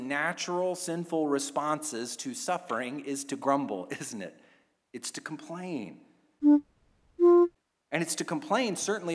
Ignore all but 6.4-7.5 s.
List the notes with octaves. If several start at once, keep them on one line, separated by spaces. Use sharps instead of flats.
D4
F4